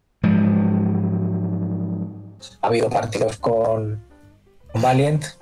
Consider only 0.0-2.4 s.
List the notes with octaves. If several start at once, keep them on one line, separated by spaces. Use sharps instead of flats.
G#2 F3 F#3 G#3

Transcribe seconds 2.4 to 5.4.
Ha habido partidos con, Valiant,